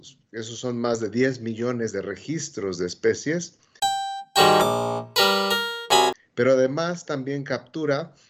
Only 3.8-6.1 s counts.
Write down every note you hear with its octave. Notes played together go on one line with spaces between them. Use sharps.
G5
G#2 D#3 G3 F#4 G5
A#1 D6
G3 A#4 B4
A#4
C2 F#3 G#5 B5 D#6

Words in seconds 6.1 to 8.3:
pero además también captura